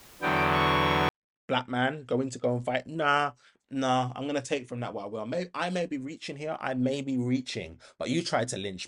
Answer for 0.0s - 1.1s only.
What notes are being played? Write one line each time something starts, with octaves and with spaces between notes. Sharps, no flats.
E2 D3 F#3 B3 G5
C#6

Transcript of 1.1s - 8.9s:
black man going to go and fight, nah, nah, I'm gonna take from that what I will. May I may be reaching here, I may be reaching, but you tried to lynch